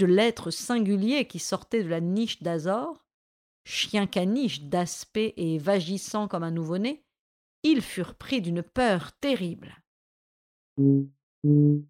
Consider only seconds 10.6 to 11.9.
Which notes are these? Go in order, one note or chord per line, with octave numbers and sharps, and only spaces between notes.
C#3
D3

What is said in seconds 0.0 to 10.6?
l'être singulier qui sortait de la niche d'Azor, chien caniche d'aspect et vagissant comme un nouveau-né, ils furent pris d'une peur terrible.